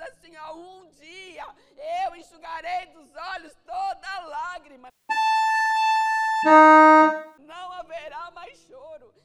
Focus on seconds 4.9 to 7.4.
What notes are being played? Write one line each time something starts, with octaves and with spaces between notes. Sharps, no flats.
A5
D#4